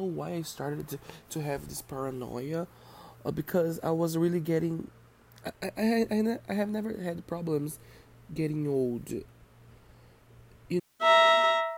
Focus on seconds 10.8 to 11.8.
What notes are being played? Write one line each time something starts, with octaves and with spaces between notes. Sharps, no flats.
E5 A#5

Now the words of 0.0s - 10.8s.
why I started to, to have this paranoia, uh, because I was really getting, I, I, I, I have never had problems getting old. You